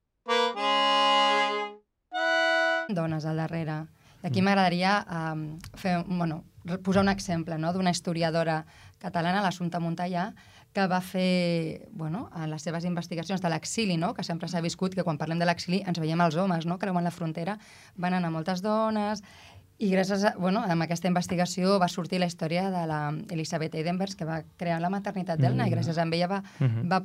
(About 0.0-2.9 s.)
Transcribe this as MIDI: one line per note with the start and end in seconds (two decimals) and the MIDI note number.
0.29 0.47 58
0.29 0.47 71
0.56 1.71 56
0.56 1.71 61
0.56 1.71 68
2.14 2.82 64
2.14 2.82 78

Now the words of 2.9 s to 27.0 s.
dones al darrere. I aquí Mm. m'agradaria um, fer, bueno, posar un exemple no? d'una historiadora catalana, l'Assumpta Montellà, que va fer, bueno, en les seves investigacions de l'exili, no? que sempre s'ha viscut que quan parlem de l'exili ens veiem els homes, no? creuant la frontera, van anar moltes dones, i gràcies a, bueno, amb aquesta investigació va sortir la història de la Eidenberg, que va crear la maternitat d'Elna, Mm. i gràcies a ella va, Mhm. va